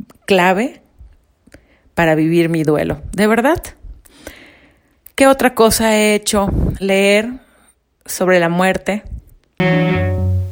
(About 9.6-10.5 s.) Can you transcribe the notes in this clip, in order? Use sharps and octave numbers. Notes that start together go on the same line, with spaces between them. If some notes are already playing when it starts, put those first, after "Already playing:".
Already playing: E3 F#3
D4
F#2
F#2